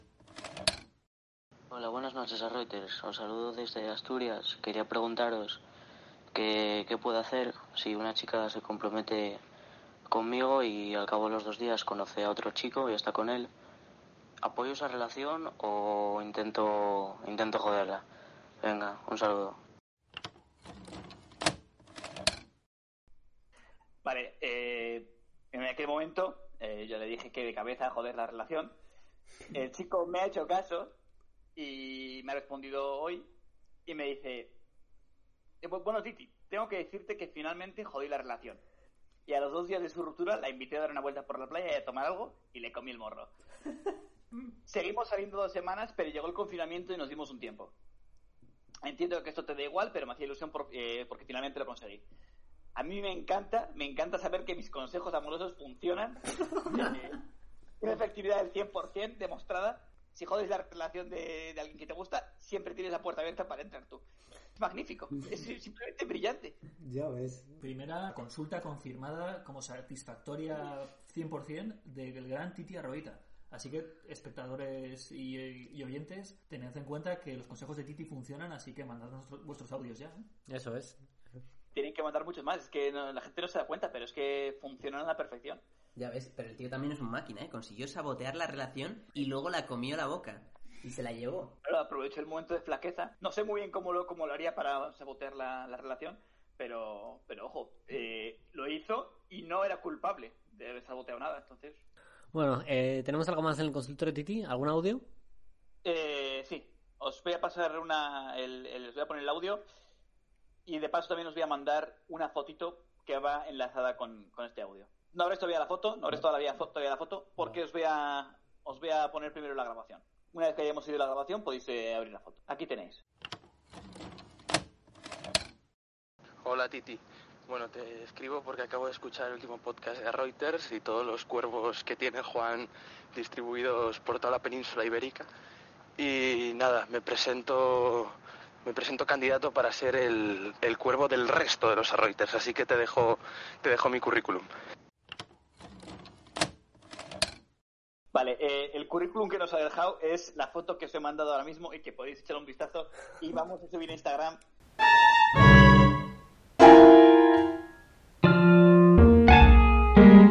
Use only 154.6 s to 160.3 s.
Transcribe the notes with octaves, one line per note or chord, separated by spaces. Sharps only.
A5 A#5
C2 D3 C#5 B5
E4 F4 A#4 G5 G#5 A#5
F3 D5 F6
E2 A#3
D2 F#5 G#5 A5
B1 G#4
G3 G#3 A#3 A#4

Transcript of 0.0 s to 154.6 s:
Hola, buenas noches a Reuters. Os saludo desde Asturias. Quería preguntaros qué, qué puedo hacer si una chica se compromete conmigo y al cabo de los dos días conoce a otro chico y está con él. ¿Apoyo esa relación o intento, intento joderla? Venga, un saludo. Vale, eh, en aquel momento eh, yo le dije que de cabeza joder la relación. El chico me ha hecho caso y me ha respondido hoy y me dice, eh, bu- bueno Titi, tengo que decirte que finalmente jodí la relación. Y a los dos días de su ruptura la invité a dar una vuelta por la playa y a tomar algo y le comí el morro. Seguimos saliendo dos semanas, pero llegó el confinamiento y nos dimos un tiempo. Entiendo que esto te da igual, pero me hacía ilusión por- eh, porque finalmente lo conseguí. A mí me encanta, me encanta saber que mis consejos amorosos funcionan. Eh, Una efectividad del 100% demostrada. Si jodes la relación de, de alguien que te gusta, siempre tienes la puerta abierta para entrar tú. Es magnífico, es simplemente brillante. Ya ves. Primera consulta confirmada como satisfactoria 100% del gran Titi Arroita. Así que, espectadores y, y oyentes, tened en cuenta que los consejos de Titi funcionan, así que mandad nuestro- vuestros audios ya. ¿eh? Eso es. Tienen que mandar muchos más, es que no- la gente no se da cuenta, pero es que funcionan a la perfección. Ya ves, pero el tío también es un máquina, ¿eh? Consiguió sabotear la relación y luego la comió la boca. Y se la llevó. Claro, aprovecho el momento de flaqueza. No sé muy bien cómo lo, cómo lo haría para sabotear la, la relación, pero, pero ojo, eh, lo hizo y no era culpable de haber saboteado nada, entonces... Bueno, eh, ¿tenemos algo más en el consultorio Titi? ¿Algún audio? Eh, sí, os voy a pasar una. El, el- os voy a poner el audio. Y de paso también os voy a mandar una fotito que va enlazada con, con este audio. No abréis todavía la foto, no abréis todavía, todavía la foto, porque os voy a. Os voy a poner primero la grabación. Una vez que hayamos ido la grabación, podéis eh, abrir la foto. Aquí tenéis. Hola Titi. Bueno, te escribo porque acabo de escuchar el último podcast de Reuters y todos los cuervos que tiene Juan distribuidos por toda la península ibérica. Y nada, me presento, me presento candidato para ser el, el cuervo del resto de los Reuters, así que te dejo, te dejo mi currículum. Vale, eh, el currículum que nos ha dejado es la foto que os he mandado ahora mismo y que podéis echar un vistazo y vamos a subir a Instagram